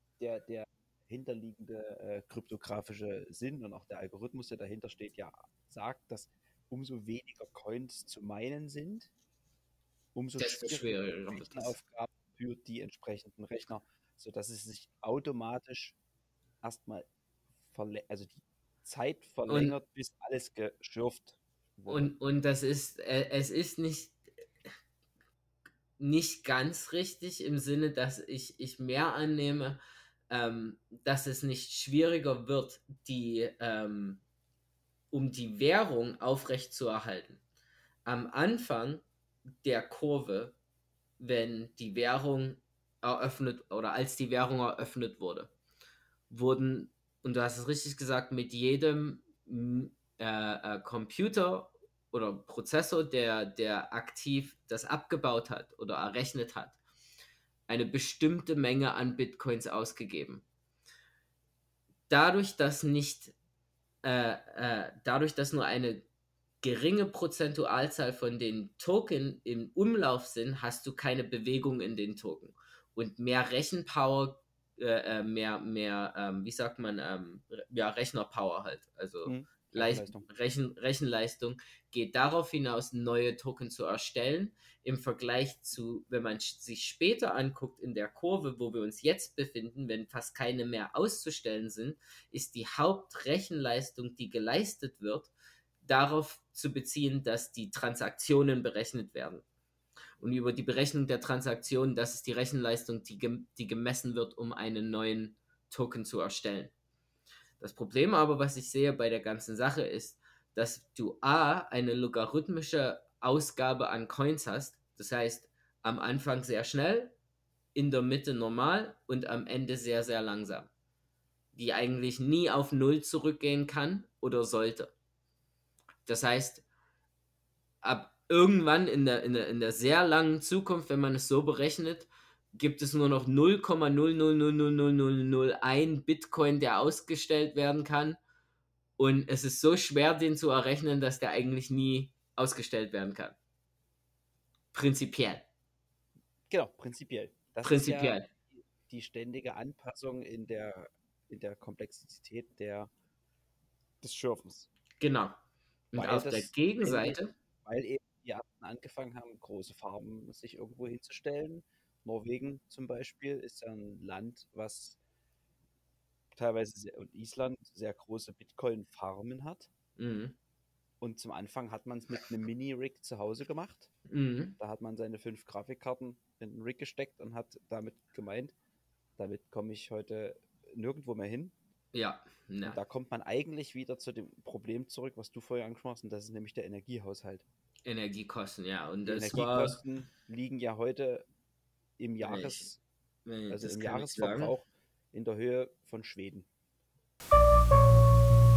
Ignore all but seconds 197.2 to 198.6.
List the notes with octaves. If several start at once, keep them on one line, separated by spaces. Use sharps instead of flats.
A#1 D5 D6
A#1
A#2 C#5 C#6
A#1
A#1
A#2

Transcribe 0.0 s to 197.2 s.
der, der hinterliegende äh, kryptografische Sinn und auch der Algorithmus, der dahinter steht, ja sagt, dass umso weniger Coins zu meinen sind, umso schwieriger. Rechenaufgaben für die entsprechenden Rechner, sodass es sich automatisch erstmal also die Zeit verlängert, bis alles geschürft wurde. Und, und das ist, äh, es ist nicht, nicht ganz richtig im Sinne, dass ich, ich mehr annehme, ähm, dass es nicht schwieriger wird, die, ähm, um die Währung aufrechtzuerhalten. Am Anfang der Kurve, wenn die Währung eröffnet oder als die Währung eröffnet wurde, wurden, und du hast es richtig gesagt, mit jedem m, äh, äh, Computer oder Prozessor, der, der aktiv das abgebaut hat oder errechnet hat, eine bestimmte Menge an Bitcoins ausgegeben. Dadurch, dass nicht, äh, äh, dadurch, dass nur eine geringe Prozentualzahl von den Token im Umlauf sind, hast du keine Bewegung in den Token. Und mehr Rechenpower, äh, äh, mehr, mehr, ähm, wie sagt man, ähm, ja, Rechnerpower halt. Also Hm, Leist Rechenleistung. Rechen Rechenleistung geht darauf hinaus, neue Token zu erstellen. Im Vergleich zu, wenn man sich später anguckt in der Kurve, wo wir uns jetzt befinden, wenn fast keine mehr auszustellen sind, ist die Hauptrechenleistung, die geleistet wird, darauf zu beziehen, dass die Transaktionen berechnet werden. Und über die Berechnung der Transaktionen, das ist die Rechenleistung, die, gem die gemessen wird, um einen neuen Token zu erstellen. Das Problem aber, was ich sehe bei der ganzen Sache, ist, dass du A, eine logarithmische Ausgabe an Coins hast. Das heißt, am Anfang sehr schnell, in der Mitte normal und am Ende sehr, sehr langsam. Die eigentlich nie auf Null zurückgehen kann oder sollte. Das heißt, ab irgendwann in der, in der, in der sehr langen Zukunft, wenn man es so berechnet, gibt es nur noch 0,0000001 Bitcoin, der ausgestellt werden kann. Und es ist so schwer, den zu errechnen, dass der eigentlich nie ausgestellt werden kann. Prinzipiell. Genau, prinzipiell. Das Prinzipiell. ist ja die ständige Anpassung in der, in der Komplexität der, des Schürfens. Genau. Und Weil auf der Gegenseite, Weil eben die angefangen haben, große Farben sich irgendwo hinzustellen. Norwegen zum Beispiel ist ja ein Land, was teilweise sehr, und Island sehr große Bitcoin-Farmen hat. mhm, Und zum Anfang hat man es mit einem Mini-Rig zu Hause gemacht. mhm, Da hat man seine fünf Grafikkarten in den Rig gesteckt und hat damit gemeint, damit komme ich heute nirgendwo mehr hin. ja, na, da kommt man eigentlich wieder zu dem Problem zurück, was du vorher angesprochen hast, und das ist nämlich der Energiehaushalt. Energiekosten, ja. Und das war, Energiekosten liegen ja heute im Jahres, äh, also das im. Jahresverbrauch in der Höhe von Schweden.